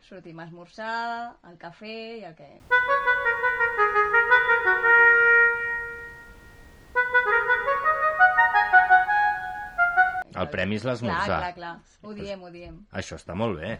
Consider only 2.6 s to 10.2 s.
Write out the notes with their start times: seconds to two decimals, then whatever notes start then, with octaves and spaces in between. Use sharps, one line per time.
2.71 B4
2.89 C#5
3.06 B4
3.25 A#4
3.43 B4
3.59 A#4
3.78 G#4
3.95 G#4
4.13 A#4
4.31 B4
4.48 A#4
4.66 F#4
4.84 A#4
6.96 B4
7.14 B4
7.26 G#4
7.32 A#4
7.48 B4
7.67 C#5
7.85 D#5
8.02 D#5
8.20 F#5
8.37 A#5
8.55 G#5
8.73 F#5
8.90 F#5
9.08 G#5
9.78 F5
9.97 F#5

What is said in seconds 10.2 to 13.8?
El premi és l'esmorzar. Clar, clar, clar. Ho diem, ho diem. Això està molt bé.